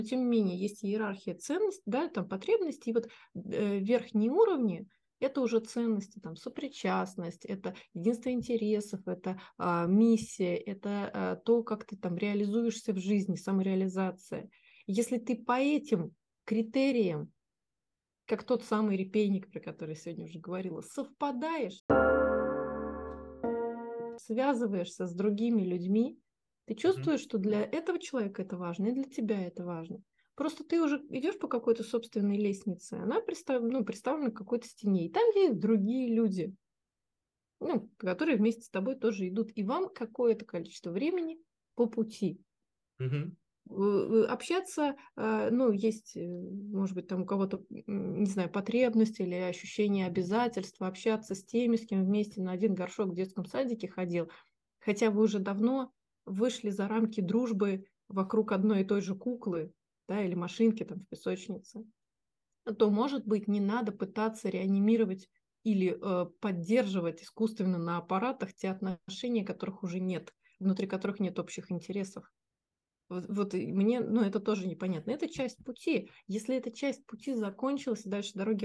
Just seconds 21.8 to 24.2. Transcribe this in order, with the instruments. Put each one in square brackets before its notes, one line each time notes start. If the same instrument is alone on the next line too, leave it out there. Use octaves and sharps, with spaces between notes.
[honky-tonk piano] D2 E6 F6 [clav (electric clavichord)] C3
[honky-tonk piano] A#3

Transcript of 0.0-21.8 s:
тем не менее есть иерархия ценностей, да, там потребности, и вот э, верхние уровни– это уже ценности, там, сопричастность, это единство интересов, это а, миссия, это а, то, как ты там реализуешься в жизни, самореализация. Если ты по этим критериям как тот самый репейник, про который я сегодня уже говорила, совпадаешь,